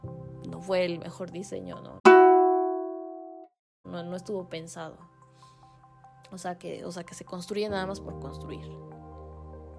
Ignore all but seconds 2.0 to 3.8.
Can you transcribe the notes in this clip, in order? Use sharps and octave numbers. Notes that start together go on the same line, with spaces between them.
E4 F#4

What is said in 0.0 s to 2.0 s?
no fue el mejor diseño, ¿no?